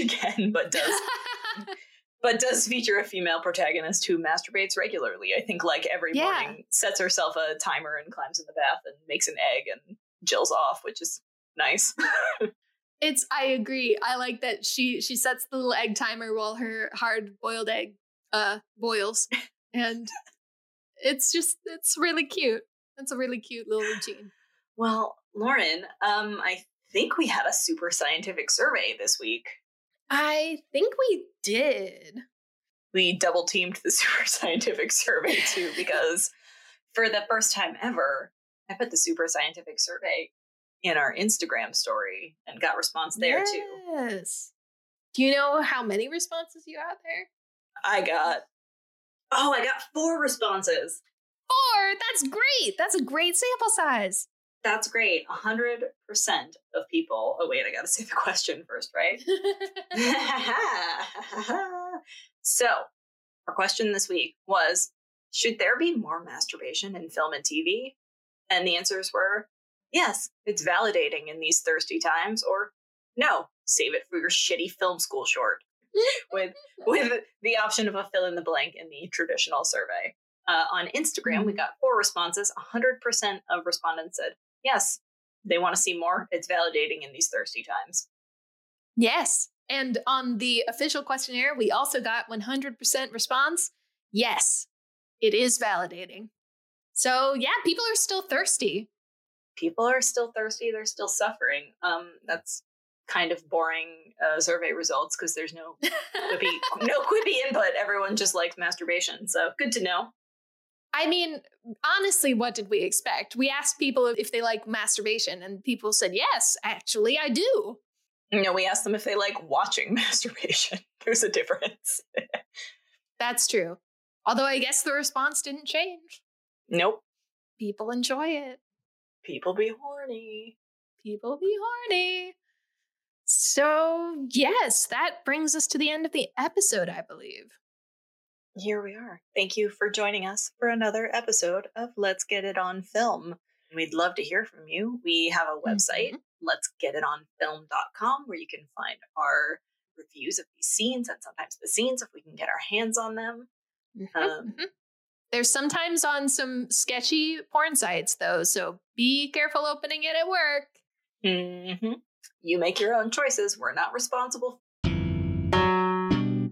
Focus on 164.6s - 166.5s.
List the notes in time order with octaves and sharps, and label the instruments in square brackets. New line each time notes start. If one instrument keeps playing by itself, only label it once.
[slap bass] G1 F2 E3
[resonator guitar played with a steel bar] F#3
[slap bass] B2 G3 D4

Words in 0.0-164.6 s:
again, but does but does feature a female protagonist who masturbates regularly. I think like every Yeah. morning sets herself a timer and climbs in the bath and makes an egg and jills off, which is nice. It's I agree. I like that she she sets the little egg timer while her hard boiled egg uh boils. And it's just it's really cute. That's a really cute little routine. well, Lauren, um, I think we had a super scientific survey this week. I think we did. We double teamed the super scientific survey too, because for the first time ever, I put the super scientific survey in our Instagram story and got response there too. Yes. Do you know how many responses you got there? I got oh, I got four responses. Four. That's great. That's a great sample size. That's great. hundred percent of people. Oh wait, I gotta say the question first, right? so, our question this week was Should there be more masturbation in film and TV? And the answers were yes, it's validating in these thirsty times, or no, save it for your shitty film school short with with the option of a fill in the blank in the traditional survey. Uh, on Instagram, we got four responses. 100% of respondents said yes, they want to see more. It's validating in these thirsty times. Yes. And on the official questionnaire, we also got 100% response. Yes, it is validating. So, yeah, people are still thirsty. People are still thirsty. They're still suffering. Um, that's kind of boring uh, survey results because there's no quippy, no quippy input. Everyone just likes masturbation. So good to know. I mean, honestly, what did we expect? We asked people if they like masturbation, and people said, yes, actually, I do. No, we asked them if they like watching masturbation. There's a difference. That's true. Although I guess the response didn't change. Nope. People enjoy it. People be horny. People be horny. So, yes, that brings us to the end of the episode, I believe. Here we are. Thank you for joining us for another episode of Let's Get It on Film. We'd love to hear from you. We have a website, mm-hmm. let's get it on film.com, where you can find our reviews of these scenes and sometimes the scenes if we can get our hands on them. Mm-hmm. Um, mm-hmm. There's sometimes on some sketchy porn sites, though, so be careful opening it at work. Mm-hmm. You make your own choices. We're not responsible